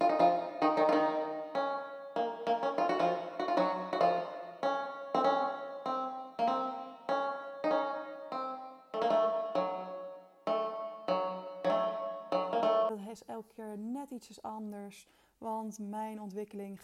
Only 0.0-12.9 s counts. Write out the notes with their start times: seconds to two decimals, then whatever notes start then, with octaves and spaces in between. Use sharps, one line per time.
0.01 F4
0.09 D#4
0.19 F3 F4
0.62 D#3 D#4
0.77 D#3 D#4
0.89 F4
0.92 D#3 D#4
1.55 C#4
2.16 A#3
2.47 A#3
2.63 C#4
2.78 F4
2.89 F#4
2.99 F3 F4
3.40 F#4
3.48 F4
3.57 F#3 F#4
3.93 F#4
4.01 F3 F4
4.63 C#4
5.15 C4
5.24 C#4
5.86 C4
6.39 A#3
6.48 C4
7.09 C#4
7.64 D#4
7.71 C#4
8.32 C4
8.94 A3
9.02 A#3
9.10 A3
9.55 F#3
10.47 A3
11.08 F#3
11.64 F#3
11.70 A3
12.32 F#3
12.53 A#3
12.63 A3